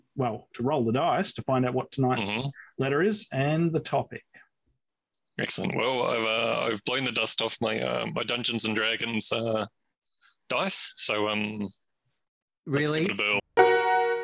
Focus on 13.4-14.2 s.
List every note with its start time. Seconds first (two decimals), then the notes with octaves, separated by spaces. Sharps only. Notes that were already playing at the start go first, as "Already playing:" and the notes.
13.57 F#4 A#4